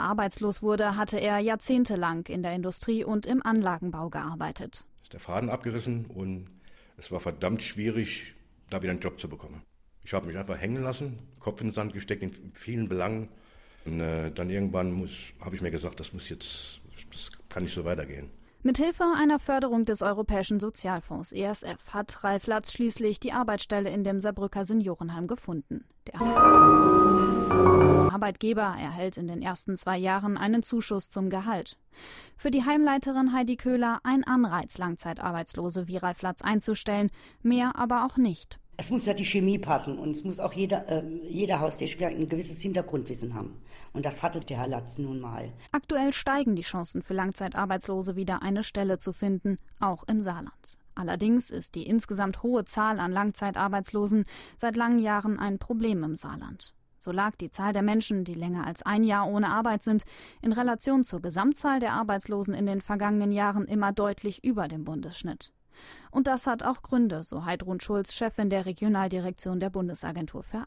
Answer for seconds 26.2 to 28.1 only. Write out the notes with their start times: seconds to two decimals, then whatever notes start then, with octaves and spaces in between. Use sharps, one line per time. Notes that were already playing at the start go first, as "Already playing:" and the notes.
Already playing: A#3 B5
26.36 D#4 D#6
26.45 D6
26.54 D#3 D#6
26.82 F#3
27.05 G3
27.28 A#3
27.50 F#2 D6
27.66 C#6
27.73 D3
27.81 D6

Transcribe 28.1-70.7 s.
Arbeitgeber erhält in den ersten zwei Jahren einen Zuschuss zum Gehalt. Für die Heimleiterin Heidi Köhler ein Anreiz, Langzeitarbeitslose wie Ralf Latz einzustellen, mehr aber auch nicht. Es muss ja die Chemie passen und es muss auch jeder, äh, jeder Haustechniker ein gewisses Hintergrundwissen haben. Und das hatte der Herr Latz nun mal. Aktuell steigen die Chancen für Langzeitarbeitslose wieder eine Stelle zu finden, auch im Saarland. Allerdings ist die insgesamt hohe Zahl an Langzeitarbeitslosen seit langen Jahren ein Problem im Saarland. So lag die Zahl der Menschen, die länger als ein Jahr ohne Arbeit sind, in Relation zur Gesamtzahl der Arbeitslosen in den vergangenen Jahren immer deutlich über dem Bundesschnitt. Und das hat auch Gründe, so Heidrun Schulz, Chefin der Regionaldirektion der Bundesagentur für